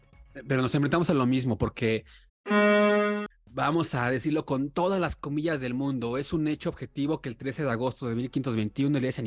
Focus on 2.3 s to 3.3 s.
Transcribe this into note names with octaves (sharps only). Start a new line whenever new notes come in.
G#3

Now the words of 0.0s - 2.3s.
Pero nos enfrentamos a lo mismo porque